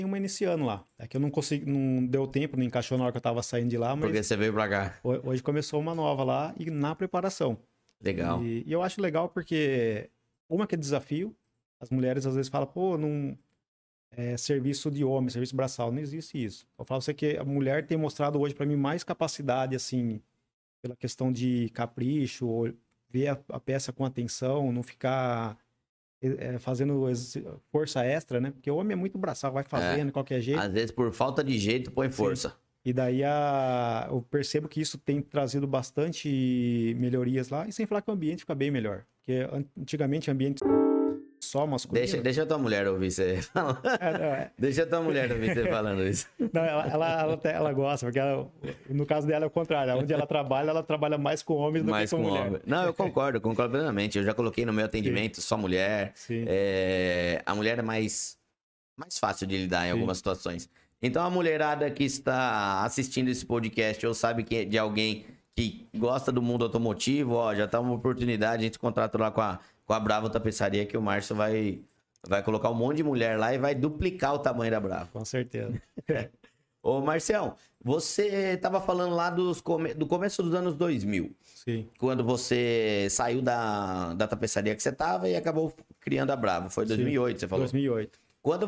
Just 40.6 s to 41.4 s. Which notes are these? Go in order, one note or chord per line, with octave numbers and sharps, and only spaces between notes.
C#4 D#4 G4 A4